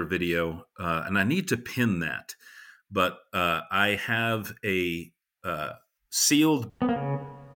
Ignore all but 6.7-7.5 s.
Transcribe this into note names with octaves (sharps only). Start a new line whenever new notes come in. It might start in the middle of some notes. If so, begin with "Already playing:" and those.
B3
A#3
C#3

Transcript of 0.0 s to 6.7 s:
video, uh, and I need to pin that. But uh, I have a uh, sealed